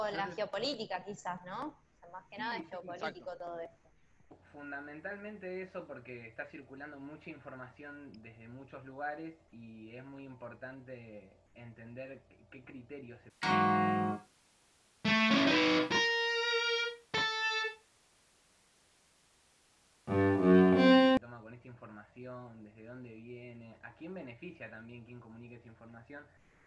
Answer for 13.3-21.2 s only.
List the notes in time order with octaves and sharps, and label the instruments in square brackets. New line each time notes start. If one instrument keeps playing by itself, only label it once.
[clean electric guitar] G#2 A#3 [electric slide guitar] E3 F#3 [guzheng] F#4
[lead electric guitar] A3
C#4 E4
D#4 B4
A#4
A4
[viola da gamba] G2
F#2
C4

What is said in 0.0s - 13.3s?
la Entonces- geopolítica quizás, ¿no? O sea, más que nada Sí, es sí, geopolítico todo esto. Fundamentalmente eso porque está circulando mucha información desde muchos lugares y es muy importante entender qué- qué criterio se